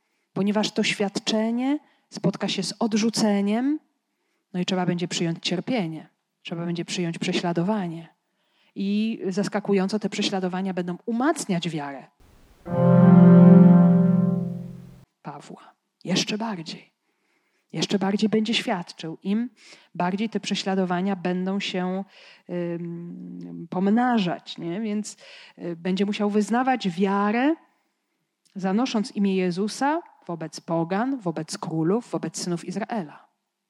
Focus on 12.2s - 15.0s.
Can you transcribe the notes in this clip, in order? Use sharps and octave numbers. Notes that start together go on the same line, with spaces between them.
C3 F3 G3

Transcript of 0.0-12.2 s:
Ponieważ to świadczenie spotka się z odrzuceniem, no i trzeba będzie przyjąć cierpienie, trzeba będzie przyjąć prześladowanie. I zaskakująco te prześladowania będą umacniać wiarę